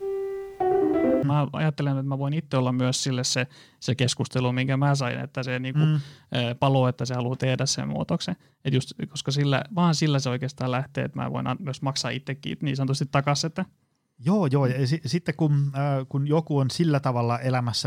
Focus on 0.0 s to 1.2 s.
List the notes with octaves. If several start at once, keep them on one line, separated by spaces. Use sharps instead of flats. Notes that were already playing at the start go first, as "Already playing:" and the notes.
Already playing: G4
F#4
G4
D#4
E4
C4